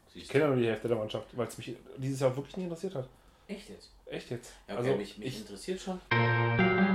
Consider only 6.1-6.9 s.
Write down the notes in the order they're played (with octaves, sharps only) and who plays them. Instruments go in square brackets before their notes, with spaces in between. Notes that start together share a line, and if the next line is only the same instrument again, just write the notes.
[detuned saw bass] A#2 [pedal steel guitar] A4 A#4 C5
[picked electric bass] F#3 [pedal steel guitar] G4 F5
[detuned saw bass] G3 [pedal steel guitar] G4 G#4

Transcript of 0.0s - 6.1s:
Ich Siehst kenne ja nur die Hälfte der Mannschaft, weil es mich dieses Jahr wirklich nicht interessiert hat. Echt jetzt? Echt jetzt. Ja, okay, also mich, mich ich, interessiert schon.